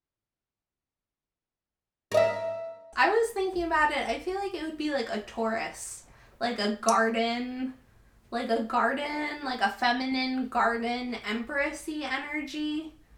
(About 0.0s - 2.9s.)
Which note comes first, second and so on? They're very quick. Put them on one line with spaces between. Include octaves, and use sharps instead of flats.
A#4 D#5 E5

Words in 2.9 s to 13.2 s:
I was thinking about it. I feel like it would be like a Taurus, like a garden, like a garden, like a feminine garden empressy energy.